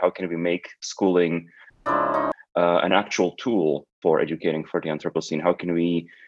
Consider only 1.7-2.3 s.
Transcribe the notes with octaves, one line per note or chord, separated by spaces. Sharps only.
C#3 F3 G#3 D4 E4
C#4 D#4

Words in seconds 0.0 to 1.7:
How can we make schooling